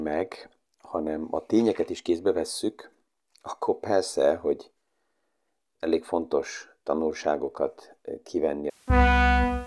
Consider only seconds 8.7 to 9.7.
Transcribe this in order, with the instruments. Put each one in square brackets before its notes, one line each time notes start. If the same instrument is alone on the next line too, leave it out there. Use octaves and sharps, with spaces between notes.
[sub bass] C2 [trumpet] B3